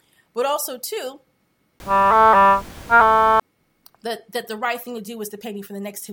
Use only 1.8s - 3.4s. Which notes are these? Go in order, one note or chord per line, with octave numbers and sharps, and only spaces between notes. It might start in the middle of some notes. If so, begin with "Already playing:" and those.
G3
A3
G3
A#3
A3